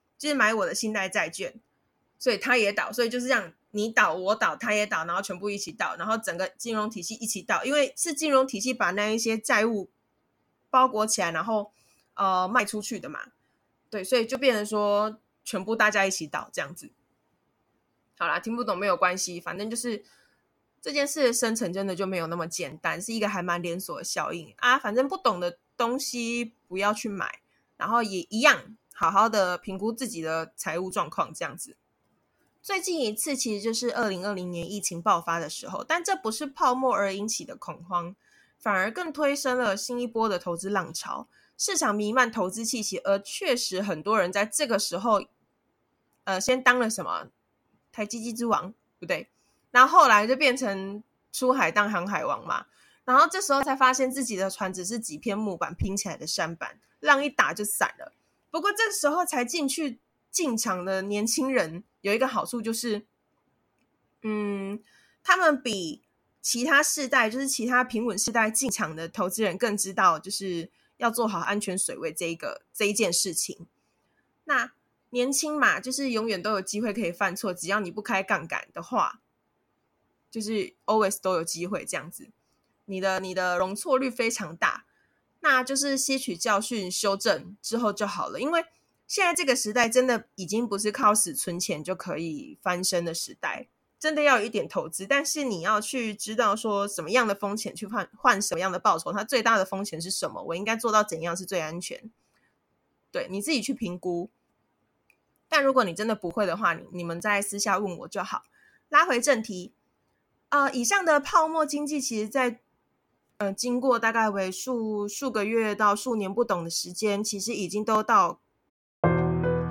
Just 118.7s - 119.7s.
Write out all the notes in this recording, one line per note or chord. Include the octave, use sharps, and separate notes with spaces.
E2 B2 C5
B4